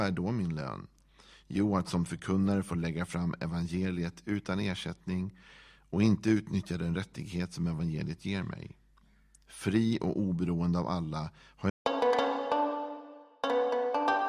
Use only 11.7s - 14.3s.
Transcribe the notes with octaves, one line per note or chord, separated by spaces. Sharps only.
C#4
B3
B3
C#4
D4
C#4
B3
B3
D4
G4